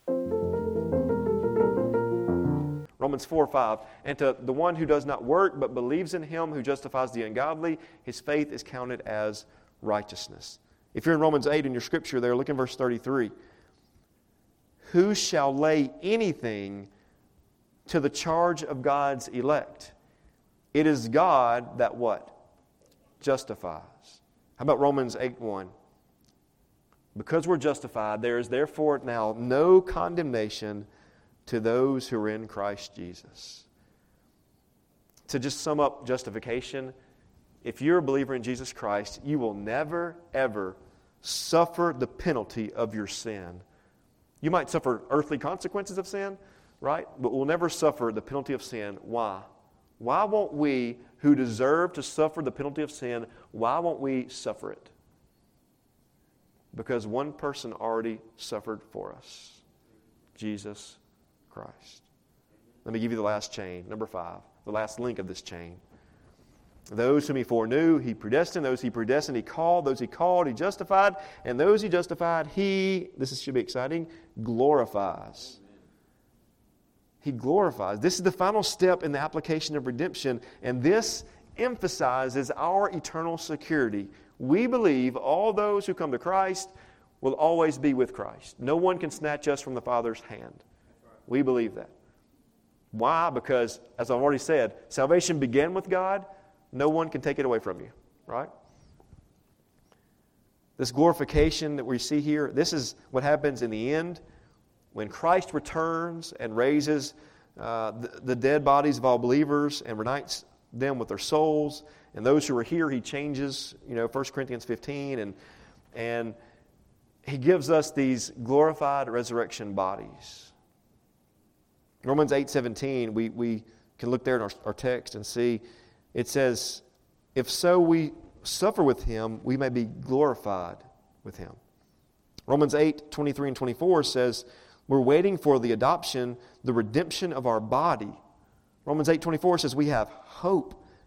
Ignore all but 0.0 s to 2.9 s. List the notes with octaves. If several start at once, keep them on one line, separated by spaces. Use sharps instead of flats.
F3 C4 C5
F1
A4
F1
F1 A#4
A4
E3 A#4
E2 C4 C5
E1 A#4
G3 A4
A#2 A#4
A4
C2 A#4
A#2 C4 C5
A#2 A#4
F3
F2
D3